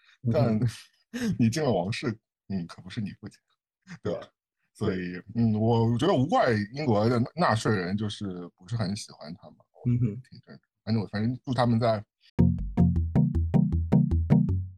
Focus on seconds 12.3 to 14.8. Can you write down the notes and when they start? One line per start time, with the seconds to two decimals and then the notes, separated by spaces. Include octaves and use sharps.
12.39 F2 C3 F3 A#3
12.59 G1
12.77 F2 C3 F3 A#3
12.96 E2
13.16 C#3 E3 G3 A#3
13.35 E2
13.54 C#3 E3 G3 A#3
13.72 E2
13.92 C#3 E3 G3 A#3
14.11 E2
14.30 C#3 E3 G3 A#3
14.49 F#2